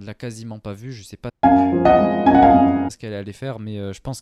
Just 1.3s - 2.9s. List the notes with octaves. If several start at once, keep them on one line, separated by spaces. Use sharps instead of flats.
F#2 F5 G#5
F3
D#5 F#5
G#3
F#2 G#5
F#5
F5 G#5
F#2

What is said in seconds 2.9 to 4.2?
ce qu'elle allait faire, mais je pense